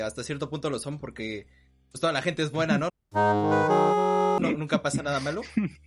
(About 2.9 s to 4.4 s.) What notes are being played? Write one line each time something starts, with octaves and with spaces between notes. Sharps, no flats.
G#2 D#4
D#3
B4
F#3 G#4
F#3